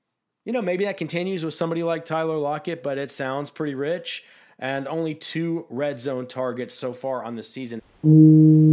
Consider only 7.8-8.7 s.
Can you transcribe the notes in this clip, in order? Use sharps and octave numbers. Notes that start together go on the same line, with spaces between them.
D#3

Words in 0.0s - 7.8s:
you know, maybe that continues with somebody like Tyler Lockett, but it sounds pretty rich. And only two red zone targets so far on the season.